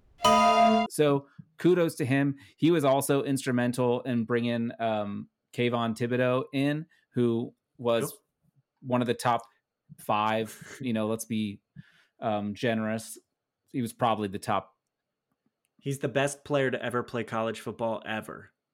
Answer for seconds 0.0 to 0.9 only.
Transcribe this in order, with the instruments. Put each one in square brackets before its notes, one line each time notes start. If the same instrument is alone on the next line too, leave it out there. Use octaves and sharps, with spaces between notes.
[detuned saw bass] A3 [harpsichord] D#5 [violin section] F5 [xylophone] B5